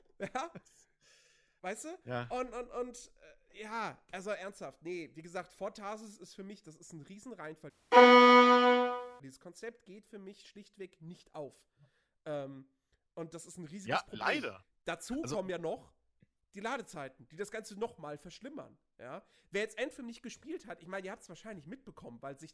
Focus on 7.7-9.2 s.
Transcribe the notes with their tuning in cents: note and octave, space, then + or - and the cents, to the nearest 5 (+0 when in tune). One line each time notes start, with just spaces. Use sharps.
B3 -5